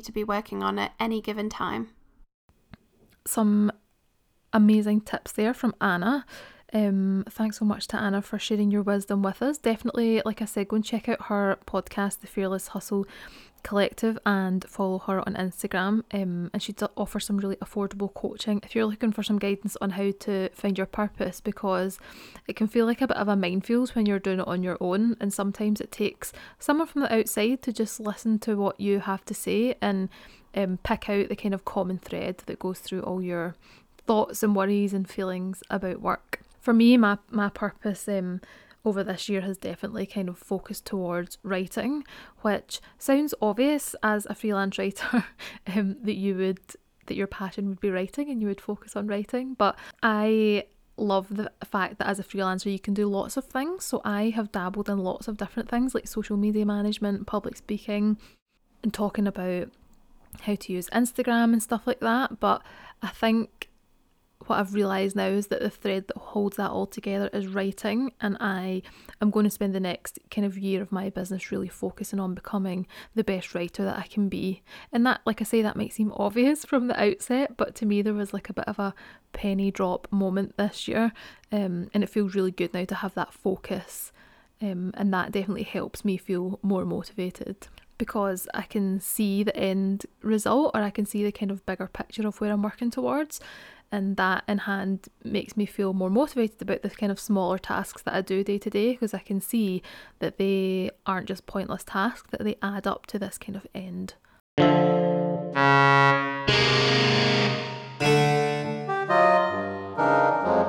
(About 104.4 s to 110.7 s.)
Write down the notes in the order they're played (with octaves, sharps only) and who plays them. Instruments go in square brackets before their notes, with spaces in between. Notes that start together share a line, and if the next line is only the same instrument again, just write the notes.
[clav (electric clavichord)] D3 F3 E5
[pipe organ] C#3
[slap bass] C3 [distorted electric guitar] G#3 A#3
[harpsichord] D3 A3
[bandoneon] G4
F#3 F4 D#5
G2
C#3 E3 D4 D#4 A#4
F2 F3 F#3 G#3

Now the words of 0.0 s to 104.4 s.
to be working on at any given time. Some amazing tips there from Anna. Um, thanks so much to Anna for sharing your wisdom with us. Definitely, like I said, go and check out her podcast, The Fearless Hustle Collective, and follow her on Instagram. Um, and she offers some really affordable coaching if you're looking for some guidance on how to find your purpose because it can feel like a bit of a minefield when you're doing it on your own. And sometimes it takes someone from the outside to just listen to what you have to say and um, pick out the kind of common thread that goes through all your thoughts and worries and feelings about work for me, my my purpose um, over this year has definitely kind of focused towards writing, which sounds obvious as a freelance writer um, that you would that your passion would be writing and you would focus on writing. But I love the fact that as a freelancer you can do lots of things. So I have dabbled in lots of different things like social media management, public speaking, and talking about how to use Instagram and stuff like that. But I think what I've realised now is that the thread that holds that all together is writing, and I am going to spend the next kind of year of my business really focusing on becoming the best writer that I can be. And that, like I say, that might seem obvious from the outset, but to me, there was like a bit of a penny drop moment this year, um, and it feels really good now to have that focus, um, and that definitely helps me feel more motivated because I can see the end result or I can see the kind of bigger picture of where I'm working towards and that in hand makes me feel more motivated about the kind of smaller tasks that I do day to day because I can see that they aren't just pointless tasks, that they add up to this kind of end